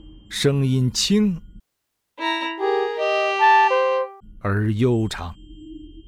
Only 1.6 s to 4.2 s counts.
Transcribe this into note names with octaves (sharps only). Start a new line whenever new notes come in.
E4 A#5
G4 G#4 A#4
G4 D#5
A5
C5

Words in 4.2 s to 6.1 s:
而悠长。